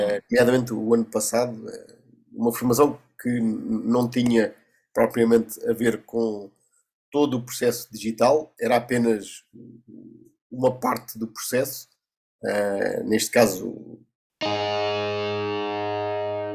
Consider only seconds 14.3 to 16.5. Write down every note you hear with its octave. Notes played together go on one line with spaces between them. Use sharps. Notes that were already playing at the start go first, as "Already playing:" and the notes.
D#4 G#4